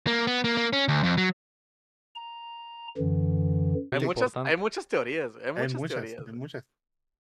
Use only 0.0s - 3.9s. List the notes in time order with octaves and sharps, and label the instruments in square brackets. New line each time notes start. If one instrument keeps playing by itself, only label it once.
[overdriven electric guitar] A#3
B3
A#3
A#3
C#4
D2
F2
F#3
[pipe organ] A#5
F#2 D3 E3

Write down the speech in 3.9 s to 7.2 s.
Hay muchas, hay muchas teorías. Hay muchas, teorías. Hay muchas.